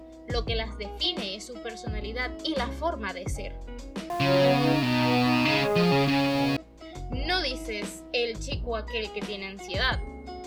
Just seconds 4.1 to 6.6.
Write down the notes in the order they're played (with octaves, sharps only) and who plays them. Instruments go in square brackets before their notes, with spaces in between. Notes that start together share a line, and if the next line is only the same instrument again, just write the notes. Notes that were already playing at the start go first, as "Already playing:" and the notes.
Already playing: [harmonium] F4
[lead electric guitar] C#3 [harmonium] F#3
[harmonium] B3
D#4
[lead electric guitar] B2 [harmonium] D#4
[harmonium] B3
D#4
[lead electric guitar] C#3 [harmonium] G#3
[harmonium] G#4
[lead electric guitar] F3
[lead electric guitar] C#3 [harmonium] C#4
[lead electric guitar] C#3 [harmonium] C#4
[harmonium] B2